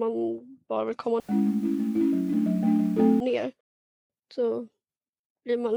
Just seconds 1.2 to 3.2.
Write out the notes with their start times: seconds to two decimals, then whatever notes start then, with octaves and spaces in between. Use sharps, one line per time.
1.29 G#3 C#4 E4
1.46 A3
1.63 C#4 E4
1.80 A3
1.95 E4
2.01 C#4
2.13 F#3
2.29 A3 D4
2.46 F#3
2.63 A3 D4
2.79 F#3
2.96 A3 C4 F4 A4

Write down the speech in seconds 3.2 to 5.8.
ner. Så blir man